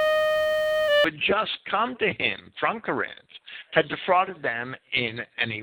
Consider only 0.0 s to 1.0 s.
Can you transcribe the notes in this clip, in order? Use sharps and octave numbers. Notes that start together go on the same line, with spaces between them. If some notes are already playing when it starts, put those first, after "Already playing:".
Already playing: D#5
D5